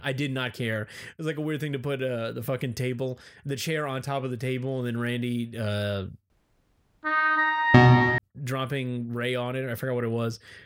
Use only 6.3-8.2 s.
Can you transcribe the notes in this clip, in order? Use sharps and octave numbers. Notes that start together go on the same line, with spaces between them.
D#4
A#5
B2